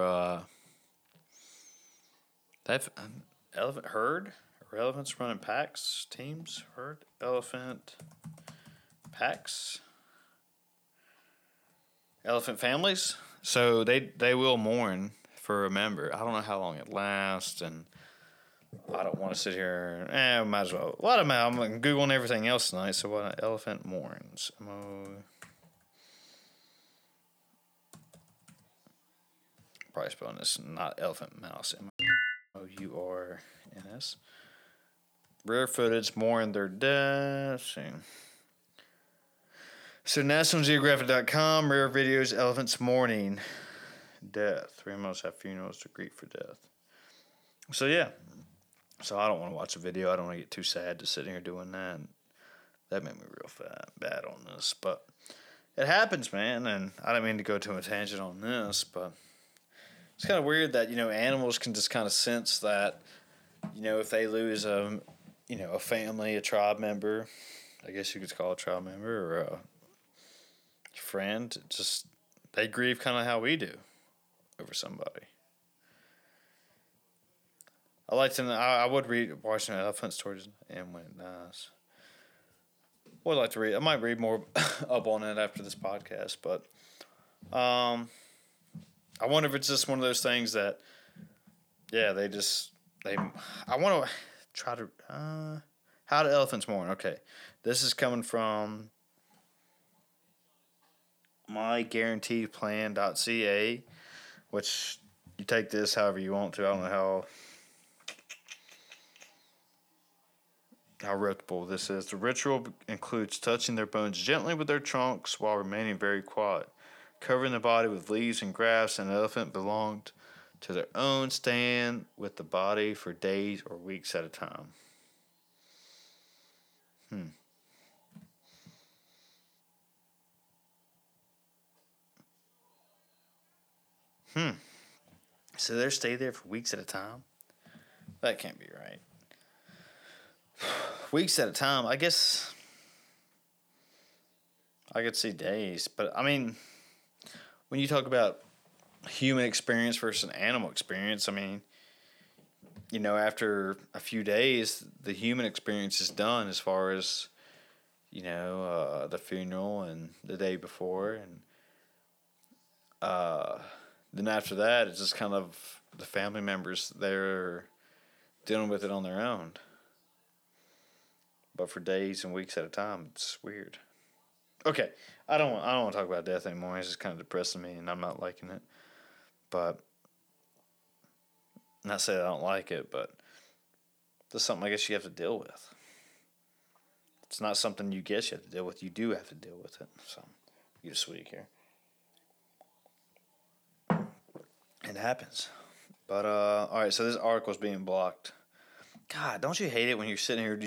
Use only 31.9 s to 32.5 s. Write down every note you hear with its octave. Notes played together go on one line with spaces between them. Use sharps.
F#6 A6 B6 C7 F7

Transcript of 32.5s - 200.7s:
O U R N S. Rare footage, more in their death. So NationalGeographic.com, rare videos, elephants mourning death. Three most have funerals to greet for death. So yeah. So I don't want to watch a video. I don't want to get too sad to sitting here doing that. That made me real fat, bad on this. But it happens, man. And I don't mean to go to a tangent on this, but it's kind of weird that you know animals can just kind of sense that you know if they lose a you know a family, a tribe member, I guess you could call a tribe member or a friend, just they grieve kind of how we do over somebody. I like to. I, I would read watching elephant stories and Went dies. Would like to read. I might read more up on it after this podcast, but um, I wonder if it's just one of those things that, yeah, they just they. I want to try to. Uh, how do elephants mourn? Okay, this is coming from myguaranteedplan.ca, which you take this however you want to. I don't know how how reputable this is. The ritual includes touching their bones gently with their trunks while remaining very quiet, covering the body with leaves and grass. An elephant belonged to their own stand with the body for days or weeks at a time. Hmm. Hmm. So they stay there for weeks at a time? That can't be right. Weeks at a time, I guess I could see days, but I mean, when you talk about human experience versus animal experience, I mean, you know, after a few days, the human experience is done as far as, you know, uh, the funeral and the day before. And uh, then after that, it's just kind of the family members, they're dealing with it on their own. But for days and weeks at a time, it's weird. Okay, I don't want I don't want to talk about death anymore. It's just kind of depressing me, and I'm not liking it. But not say I don't like it, but that's something I guess you have to deal with. It's not something you guess you have to deal with. You do have to deal with it. So, a sweetie here. It happens. But uh, all right, so this article's being blocked. God, don't you hate it when you're sitting here? Do